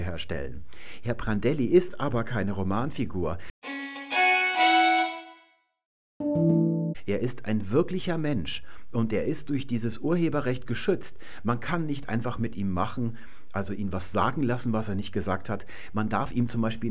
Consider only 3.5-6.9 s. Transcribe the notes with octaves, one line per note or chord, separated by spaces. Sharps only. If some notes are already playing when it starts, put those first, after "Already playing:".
C#4
F#4 G#5
E4 F#5
D4
E3
A3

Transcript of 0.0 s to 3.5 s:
herstellen. Herr Prandelli ist aber keine Romanfigur.